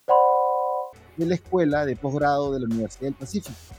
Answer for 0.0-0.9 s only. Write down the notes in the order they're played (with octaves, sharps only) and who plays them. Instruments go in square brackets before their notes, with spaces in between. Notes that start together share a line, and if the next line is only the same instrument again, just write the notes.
[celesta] C5 D5 F#5 B5 C6